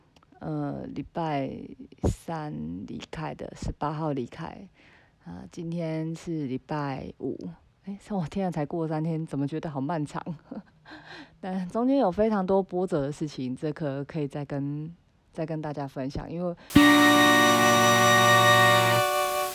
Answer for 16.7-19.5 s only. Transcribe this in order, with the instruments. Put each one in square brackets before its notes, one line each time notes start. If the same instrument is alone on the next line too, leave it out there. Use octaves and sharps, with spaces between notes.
[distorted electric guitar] A#2 F#3 [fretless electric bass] D4 [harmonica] F#4 D5 [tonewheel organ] A#6